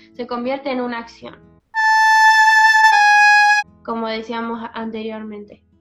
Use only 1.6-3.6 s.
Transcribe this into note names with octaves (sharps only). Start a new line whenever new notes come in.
A5
A5
G#5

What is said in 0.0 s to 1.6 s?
se convierte en una acción,